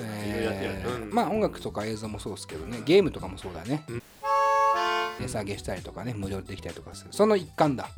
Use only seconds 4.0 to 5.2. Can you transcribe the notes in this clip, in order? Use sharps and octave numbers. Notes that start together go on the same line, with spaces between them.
A4 C#5
A3 F4